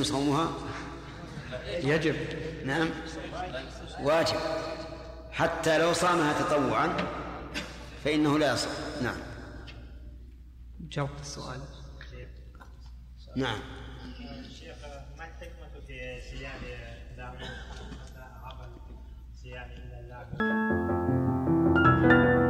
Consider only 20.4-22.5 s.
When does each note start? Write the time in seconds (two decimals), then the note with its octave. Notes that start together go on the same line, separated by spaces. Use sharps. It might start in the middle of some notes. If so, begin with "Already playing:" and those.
Already playing: A3 E6 G#6
20.50 A3
20.70 F2
20.89 F2
21.08 C3
21.28 C3
21.47 E3
21.66 F2
21.76 F6
21.85 C2 E6 G#6
22.04 B3
22.10 F6 A6
22.23 B3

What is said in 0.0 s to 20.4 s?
صومها؟ يجب. نعم. واجب. حتى لو صامها تطوعا فإنه لا يصوم. نعم. جاوبت السؤال. نعم. شيخ ما الحكمة في صيام الحكمة؟